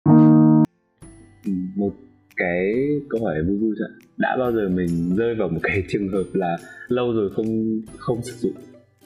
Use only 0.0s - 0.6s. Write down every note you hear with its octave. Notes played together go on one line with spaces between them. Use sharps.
D#3 A#3 D#4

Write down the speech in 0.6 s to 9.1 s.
Ừ, một cái câu hỏi vui vui thôi đã bao giờ mình rơi vào một cái trường hợp là lâu rồi không không sử dụng?